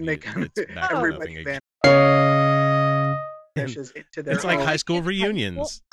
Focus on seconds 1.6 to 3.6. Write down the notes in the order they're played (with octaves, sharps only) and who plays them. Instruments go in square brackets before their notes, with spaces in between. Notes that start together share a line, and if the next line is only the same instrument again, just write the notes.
[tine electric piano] C#3 F5 C7 [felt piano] C#5 [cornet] D#5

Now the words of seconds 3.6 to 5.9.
vanishes into their It's like high school reunions.